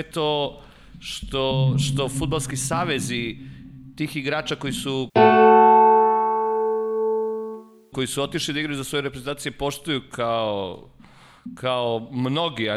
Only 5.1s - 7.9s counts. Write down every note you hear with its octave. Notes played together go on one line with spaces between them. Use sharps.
A3 F#4 A4